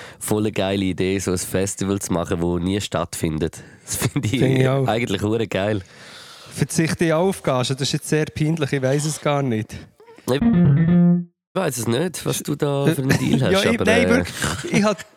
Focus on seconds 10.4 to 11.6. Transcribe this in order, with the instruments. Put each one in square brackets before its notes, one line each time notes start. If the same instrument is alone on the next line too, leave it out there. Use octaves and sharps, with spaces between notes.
[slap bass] A#3
F3
C#3
E3
F3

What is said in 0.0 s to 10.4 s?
voll geile Idee, so ein Festival zu machen, das nie stattfindet. Das finde ich, Finde ich eigentlich hure geil. Verzichte ich auf Gagen, das ist jetzt sehr peinlich, ich weiß es gar nicht. Ich